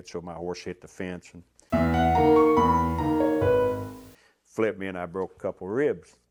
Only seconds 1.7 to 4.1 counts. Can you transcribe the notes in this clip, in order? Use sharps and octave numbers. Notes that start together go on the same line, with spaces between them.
E2 E5
F#5
D#3 A#3 A#5
C#6
E2 B5
D#3 A#3 A#5
C#5
G#1 B4